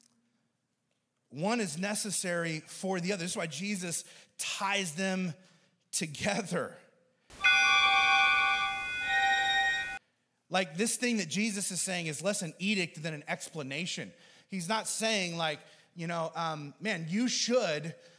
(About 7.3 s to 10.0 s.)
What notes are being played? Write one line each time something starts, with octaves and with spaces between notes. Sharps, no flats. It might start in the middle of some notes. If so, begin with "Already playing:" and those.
G5 C#6 D6 F#6 C7 D#7
G5 A#6